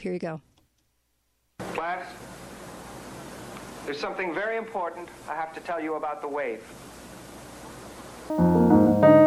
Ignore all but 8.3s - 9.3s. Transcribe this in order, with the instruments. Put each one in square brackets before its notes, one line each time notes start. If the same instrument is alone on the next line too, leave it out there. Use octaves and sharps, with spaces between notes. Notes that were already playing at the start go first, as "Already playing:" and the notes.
Already playing: [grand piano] D#4
F2
A#3
G#2
G#2
D3 D#4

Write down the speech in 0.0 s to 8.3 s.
Here you go. Class, there's something very important I have to tell you about the wave.